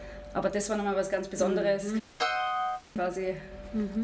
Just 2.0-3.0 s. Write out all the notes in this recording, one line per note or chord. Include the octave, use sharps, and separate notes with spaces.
C5 D#5 F#5 E6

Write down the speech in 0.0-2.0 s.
Aber das war nochmal was ganz Besonderes, mhm.